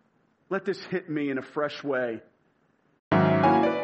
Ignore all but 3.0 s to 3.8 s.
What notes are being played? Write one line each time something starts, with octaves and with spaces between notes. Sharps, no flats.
G#2 D#3 F#3 C#4 E5
A#3 E4 F#4 C#5 G#5
B4 D5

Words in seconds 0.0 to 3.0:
Let this hit me in a fresh way.